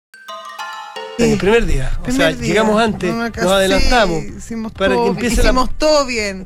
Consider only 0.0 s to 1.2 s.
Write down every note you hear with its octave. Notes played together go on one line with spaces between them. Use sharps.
G6
E5 C6 D#6
D6 A#6
G#5 A5 C6 C#6 F6 A6
E6
A4 C5 G5 A#5 A#6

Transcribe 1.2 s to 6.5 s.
serie, primer día. O sea, día. llegamos antes, No, nos adelantamos. sí, hicimos para todo, que empiece la- hicimos todo bien.